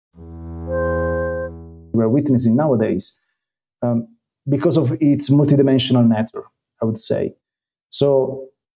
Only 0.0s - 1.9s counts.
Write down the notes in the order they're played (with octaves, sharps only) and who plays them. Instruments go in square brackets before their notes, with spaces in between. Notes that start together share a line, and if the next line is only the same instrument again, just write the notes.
[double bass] E2
[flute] C5